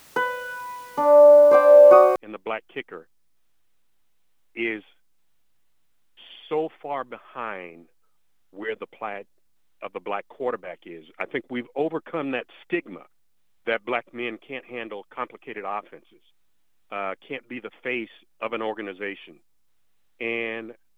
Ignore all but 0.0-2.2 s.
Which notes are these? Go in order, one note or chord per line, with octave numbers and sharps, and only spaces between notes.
B4
D4
C5 D5 G5
F#4 D#6